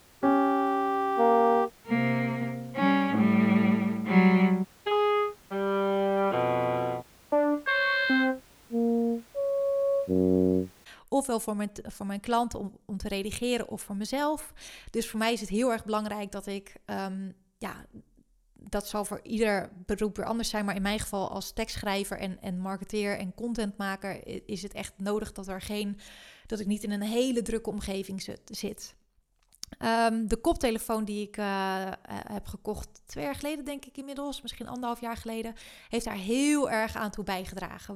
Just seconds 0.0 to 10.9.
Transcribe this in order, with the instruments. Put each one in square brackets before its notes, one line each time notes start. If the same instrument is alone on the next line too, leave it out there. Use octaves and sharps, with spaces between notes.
[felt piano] C#4 [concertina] G4
[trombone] A#3
[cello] C3 A#3
G3 C#4
A2 G3
F#3 G3
[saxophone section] G#4
G3
F2 B2
[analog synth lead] D4
[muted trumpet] C5 [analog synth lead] C#5
[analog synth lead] C4
[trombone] A#3
C#5
F#2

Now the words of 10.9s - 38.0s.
Ofwel voor mijn, voor mijn klant om, te redigeren of voor mezelf. Dus voor mij is het heel erg belangrijk dat ik, um, ja, dat zal voor ieder beroep weer anders zijn. Maar in mijn geval als tekstschrijver en, en marketeer en contentmaker is het echt nodig dat er geen, dat ik niet in een hele drukke omgeving zit. Ehm, de koptelefoon die ik uh, heb gekocht twee jaar geleden, denk ik inmiddels, misschien anderhalf jaar geleden, heeft daar heel erg aan toe bijgedragen.